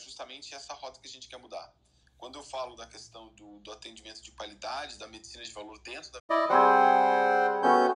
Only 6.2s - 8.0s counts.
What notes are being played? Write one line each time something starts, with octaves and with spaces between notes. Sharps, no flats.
E4 D5 D#5
G3 C4 G#4 C5 F#5 G5
A3 B3 C#4 F#4 G6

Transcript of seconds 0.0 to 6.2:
justamente essa rota que a gente quer mudar. Quando eu falo da questão do, do atendimento de qualidade, da medicina de valor dentro da